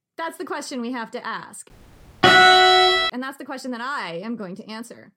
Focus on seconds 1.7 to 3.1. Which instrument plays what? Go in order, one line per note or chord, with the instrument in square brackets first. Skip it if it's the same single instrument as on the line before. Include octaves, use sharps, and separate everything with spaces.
[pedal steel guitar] F#4 F#5 [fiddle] E5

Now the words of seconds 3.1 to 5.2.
And that's the question that I am going to answer.